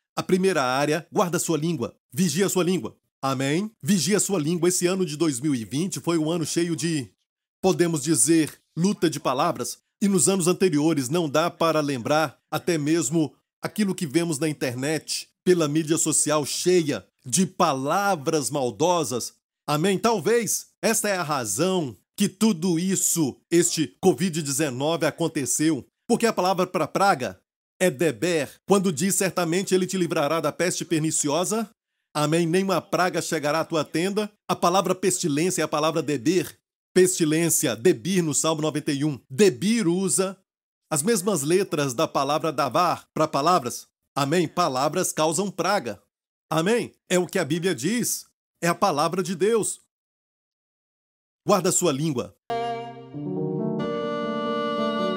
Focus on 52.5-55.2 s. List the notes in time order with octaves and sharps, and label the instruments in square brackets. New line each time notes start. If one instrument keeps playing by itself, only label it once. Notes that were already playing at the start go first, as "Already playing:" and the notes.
Already playing: [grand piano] C3 [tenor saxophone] A#3
[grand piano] D3
F#3
D#3
A3
[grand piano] A#3 [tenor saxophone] D4
[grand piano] A#3
A3
A#3
A3
F#3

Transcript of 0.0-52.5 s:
A primeira área, guarda sua língua. Vigia sua língua. Amém? Vigia sua língua. Esse ano de 2020 foi um ano cheio de, podemos dizer, luta de palavras. E nos anos anteriores não dá para lembrar até mesmo aquilo que vemos na internet, pela mídia social cheia de palavras maldosas. Amém? Talvez esta é a razão que tudo isso, este Covid-19 aconteceu. Porque a palavra para praga é deber, quando diz certamente ele te livrará da peste perniciosa. Amém? Nenhuma praga chegará à tua tenda. A palavra pestilência é a palavra deber. Pestilência, debir no Salmo 91. Debir usa as mesmas letras da palavra davar para palavras. Amém? Palavras causam praga. Amém? É o que a Bíblia diz. É a palavra de Deus. Guarda sua língua.